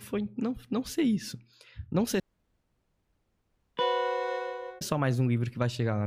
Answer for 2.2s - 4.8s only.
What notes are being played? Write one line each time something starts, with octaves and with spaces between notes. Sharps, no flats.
F#4 B4 C5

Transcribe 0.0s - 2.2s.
foi não, não ser isso. Não ser